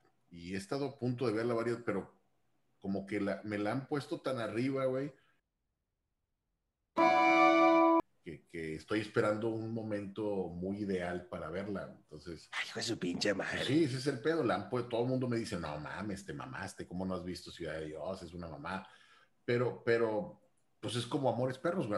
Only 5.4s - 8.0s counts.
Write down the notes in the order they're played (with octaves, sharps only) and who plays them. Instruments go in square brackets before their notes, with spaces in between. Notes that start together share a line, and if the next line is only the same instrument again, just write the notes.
[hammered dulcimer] E4 [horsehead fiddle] D5 F#5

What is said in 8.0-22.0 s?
que, que estoy esperando un momento muy ideal para verla. Entonces, Ay, hijo de su pinche pues madre. sí, ese es el pedo. La han pu- todo el mundo me dice, no mames, te mamaste, ¿cómo no has visto Ciudad de Dios? Es una mamá. Pero, pero, pues es como Amores Perros, güey.